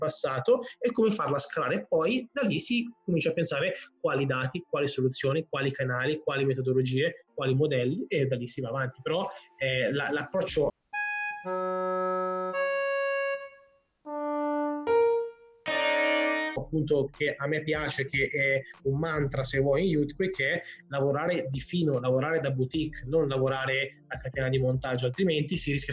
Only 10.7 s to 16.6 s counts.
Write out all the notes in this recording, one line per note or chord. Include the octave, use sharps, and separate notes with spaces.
G#5
F#3
C#5
D4
A#4
D3 C#4 D#4 D5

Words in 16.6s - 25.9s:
appunto che a me piace, che è un mantra se vuoi in YouTube, che è lavorare di fino, lavorare da boutique, non lavorare a catena di montaggio, altrimenti si rischia